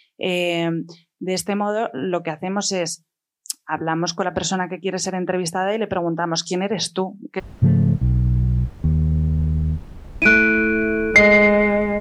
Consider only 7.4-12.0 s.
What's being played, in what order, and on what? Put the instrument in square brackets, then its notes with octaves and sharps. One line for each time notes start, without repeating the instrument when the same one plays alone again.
[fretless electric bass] G#2 C#3 F3 A3
B1
D#2
[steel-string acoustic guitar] A3 E4 [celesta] F#6 D7 D#7
[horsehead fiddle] G#3 [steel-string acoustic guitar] D#5 [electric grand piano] C7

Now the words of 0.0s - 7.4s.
Eh, de este modo, lo que hacemos es, hablamos con la persona que quiere ser entrevistada y le preguntamos, ¿quién eres tú? ¿Qué